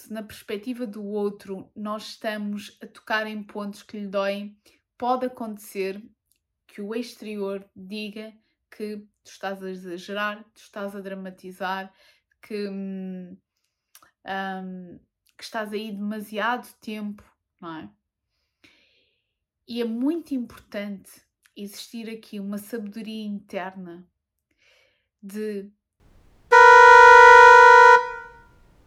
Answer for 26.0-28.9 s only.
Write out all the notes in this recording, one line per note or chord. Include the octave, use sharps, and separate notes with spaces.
A#4 B4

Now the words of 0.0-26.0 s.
Se na perspectiva do outro nós estamos a tocar em pontos que lhe doem, pode acontecer que o exterior diga que tu estás a exagerar, tu estás a dramatizar, que, hum, hum, que estás aí demasiado tempo, não é? E é muito importante existir aqui uma sabedoria interna de